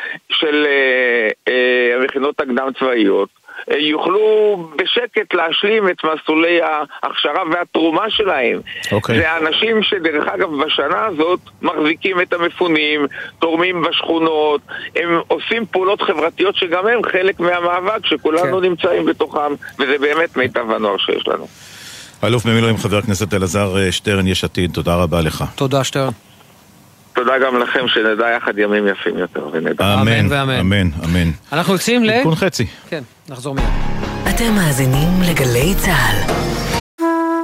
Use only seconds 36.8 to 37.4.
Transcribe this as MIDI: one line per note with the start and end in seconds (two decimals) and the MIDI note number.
36.99 37.41 64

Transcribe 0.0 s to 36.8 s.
של אה, אה, המכינות הקדם צבאיות, אה, יוכלו בשקט להשלים את מסלולי ההכשרה והתרומה שלהם. Okay. אוקיי. זה האנשים שדרך אגב בשנה הזאת מחזיקים את המפונים, תורמים בשכונות, הם עושים פעולות חברתיות שגם הם חלק מהמאבק שכולנו okay. כן. נמצאים בתוכם, וזה באמת מיטב הנוער שיש לנו. אלוף במילואים חבר הכנסת אלעזר אה, שטרן, יש עתיד, תודה רבה לך. תודה שטרן. תודה גם לכם, שנדע יחד ימים יפים יותר, ונדע. אמן, ואמן. אמן, אמן. אנחנו יוצאים ל... עדכון חצי. כן, נחזור מיד. אתם מאזינים לגלי צה"ל.